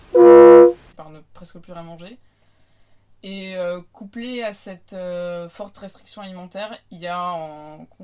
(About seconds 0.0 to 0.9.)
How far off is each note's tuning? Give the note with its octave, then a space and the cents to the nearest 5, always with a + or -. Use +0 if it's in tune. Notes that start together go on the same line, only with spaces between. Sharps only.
F4 +0 B4 -20